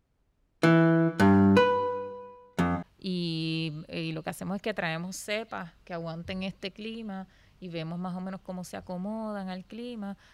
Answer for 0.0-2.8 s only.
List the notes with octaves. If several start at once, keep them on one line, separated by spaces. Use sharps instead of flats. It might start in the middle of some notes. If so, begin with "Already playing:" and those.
E3
G2
B4
F2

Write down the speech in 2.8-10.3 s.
Y, lo que hacemos es que traemos cepas que aguanten este clima y vemos más o menos cómo se acomodan al clima,